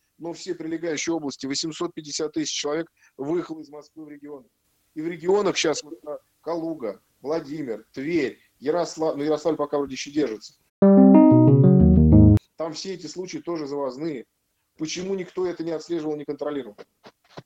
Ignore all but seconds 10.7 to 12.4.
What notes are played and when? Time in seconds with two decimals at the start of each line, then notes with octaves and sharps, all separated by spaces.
10.82 G3
10.97 C4
11.14 D#4
11.31 B2
11.47 C#3
11.64 F#3
11.80 D#2
11.97 D#2
12.12 G#2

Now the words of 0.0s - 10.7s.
Но все прилегающие области, 850 тысяч человек выехало из Москвы в регионы. И в регионах сейчас Калуга, Владимир, Тверь, Ярослав, ну Ярославль пока вроде еще держится.